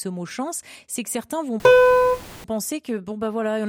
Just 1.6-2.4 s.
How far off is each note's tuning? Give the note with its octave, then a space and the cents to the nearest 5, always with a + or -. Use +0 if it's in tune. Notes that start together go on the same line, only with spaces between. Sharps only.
B4 +30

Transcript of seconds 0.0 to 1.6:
ce mot chance, c'est que certains vont